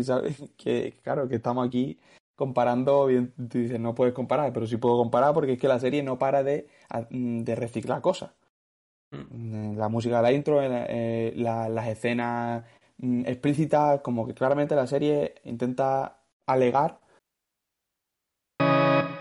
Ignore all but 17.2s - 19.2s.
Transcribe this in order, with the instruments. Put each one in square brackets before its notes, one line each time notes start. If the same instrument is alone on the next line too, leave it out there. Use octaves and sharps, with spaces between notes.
[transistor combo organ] C#3 E3 C#4 D#5 D#6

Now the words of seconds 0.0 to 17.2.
¿sabes? Que claro, que estamos aquí comparando. Bien, dices, no puedes comparar, pero sí puedo comparar porque es que la serie no para de, de reciclar cosas. Mm. La música de la intro, eh, eh, la- las escenas mm, explícitas, como que claramente la serie intenta alegar